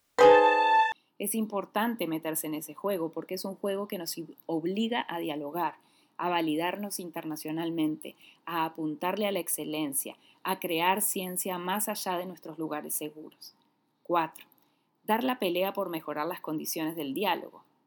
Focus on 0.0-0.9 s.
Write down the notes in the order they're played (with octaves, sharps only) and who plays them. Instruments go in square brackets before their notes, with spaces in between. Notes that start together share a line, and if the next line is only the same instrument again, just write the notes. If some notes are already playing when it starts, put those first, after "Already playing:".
[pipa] D#4 G#4 C5 [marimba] B4 [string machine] A5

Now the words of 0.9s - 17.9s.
Es importante meterse en ese juego porque es un juego que nos obliga a dialogar, a validarnos internacionalmente, a apuntarle a la excelencia, a crear ciencia más allá de nuestros lugares seguros. 4. Dar la pelea por mejorar las condiciones del diálogo.